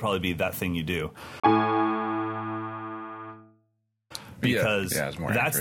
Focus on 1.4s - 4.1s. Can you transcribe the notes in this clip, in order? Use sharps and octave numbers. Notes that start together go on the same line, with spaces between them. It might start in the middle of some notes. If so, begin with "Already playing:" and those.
A2 G#5 C#6